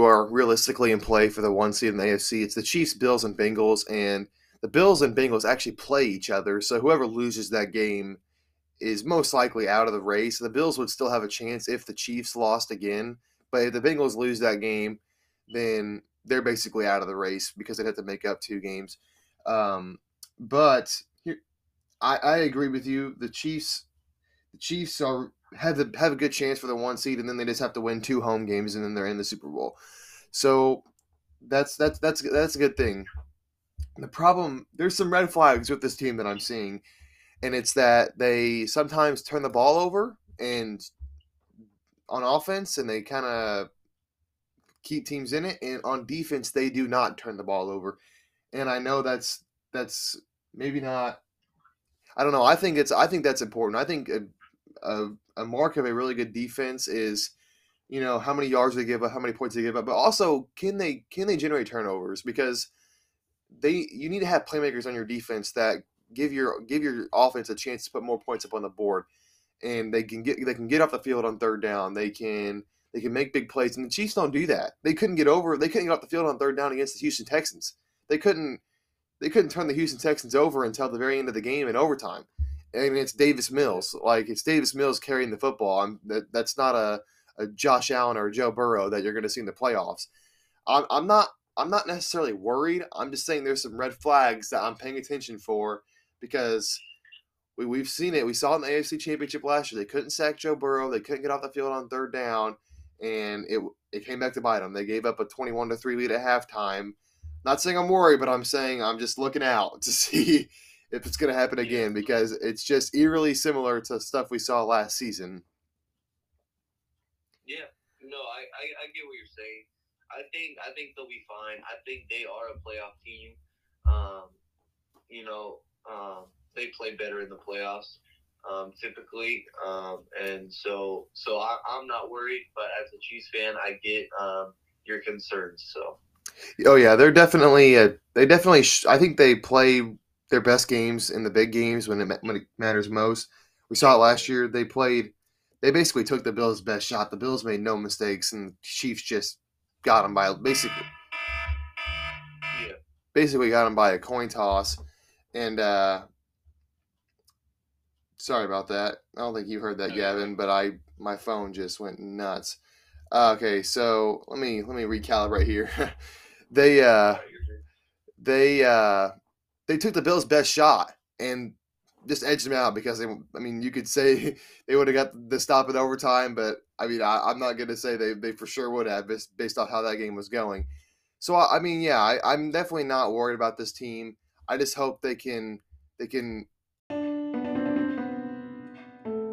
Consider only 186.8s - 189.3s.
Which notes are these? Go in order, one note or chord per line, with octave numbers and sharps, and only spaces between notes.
D4
B3
D4
C4
D4
C4
B3
A3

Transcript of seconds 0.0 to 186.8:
are realistically in play for the one seed in the AFC. It's the Chiefs, Bills, and Bengals, and the Bills and Bengals actually play each other. So whoever loses that game is most likely out of the race. The Bills would still have a chance if the Chiefs lost again, but if the Bengals lose that game, then they're basically out of the race because they'd have to make up two games. Um, but here, I, I agree with you. The Chiefs, the Chiefs are have the, have a good chance for the one seed, and then they just have to win two home games, and then they're in the Super Bowl. So that's that's that's that's a good thing. The problem there's some red flags with this team that I'm seeing, and it's that they sometimes turn the ball over and on offense, and they kind of keep teams in it, and on defense they do not turn the ball over. And I know that's that's maybe not. I don't know. I think it's. I think that's important. I think a, a, a mark of a really good defense is you know how many yards they give up, how many points they give up, but also can they can they generate turnovers because they you need to have playmakers on your defense that give your give your offense a chance to put more points up on the board, and they can get they can get off the field on third down. They can they can make big plays, and the Chiefs don't do that. They couldn't get over. They couldn't get off the field on third down against the Houston Texans. They couldn't they couldn't turn the Houston Texans over until the very end of the game in overtime. I mean, it's Davis Mills. Like it's Davis Mills carrying the football. I'm, that, that's not a a Josh Allen or Joe Burrow that you're going to see in the playoffs. I'm, I'm not I'm not necessarily worried. I'm just saying there's some red flags that I'm paying attention for because we, we've seen it. We saw it in the AFC Championship last year. They couldn't sack Joe Burrow. They couldn't get off the field on third down, and it it came back to bite them. They gave up a 21 to three lead at halftime. Not saying I'm worried, but I'm saying I'm just looking out to see if it's going to happen again because it's just eerily similar to stuff we saw last season. Yeah, no, I, I, I get what you're saying. I think I think they'll be fine. I think they are a playoff team. Um, you know, um, they play better in the playoffs um, typically, um, and so so I, am not worried. But as a Chiefs fan, I get um, your concerns. So. Oh yeah, they're definitely uh, they definitely. Sh- I think they play their best games in the big games when it when it matters most. We saw it last year. They played they basically took the Bills' best shot. The Bills made no mistakes, and the Chiefs just got them by basically. Yeah. Basically, got them by a coin toss, and uh, sorry about that. I don't think you heard that, Gavin, but I my phone just went nuts. Uh, okay, so let me let me recalibrate here. they uh, they uh, they took the Bills' best shot, and just edged them out because they. I mean, you could say they would have got the stop in overtime, but I mean, I, am not going to say they, they for sure would have based, based off how that game was going. So I, I mean, yeah, I, am definitely not worried about this team. I just hope they can they can